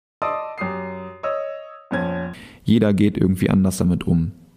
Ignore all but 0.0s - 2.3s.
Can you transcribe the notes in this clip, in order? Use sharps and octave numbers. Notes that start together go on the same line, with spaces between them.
D5 D#5 A5 C6 D#6 E6
F#2 G4 D#6 C7
C#5 D#5 D#6 E6
A#1 F2 C#4 G#6